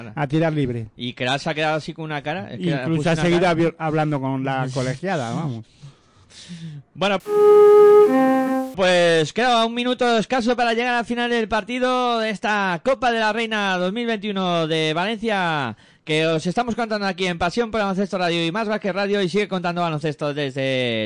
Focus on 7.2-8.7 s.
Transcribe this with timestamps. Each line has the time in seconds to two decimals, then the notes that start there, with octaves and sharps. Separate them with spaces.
7.30 G#4
8.10 C4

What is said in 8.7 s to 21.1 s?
pues queda un minuto escaso para llegar al final del partido de esta Copa de la Reina 2021 de Valencia que os estamos contando aquí en Pasión por Baloncesto Radio y Más Vázquez Radio y sigue contando baloncesto desde